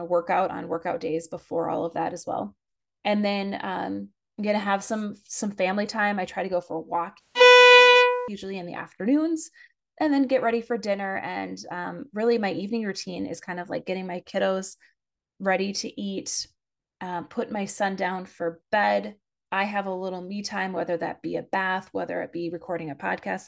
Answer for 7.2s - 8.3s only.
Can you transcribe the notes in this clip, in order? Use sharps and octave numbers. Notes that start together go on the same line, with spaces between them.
B4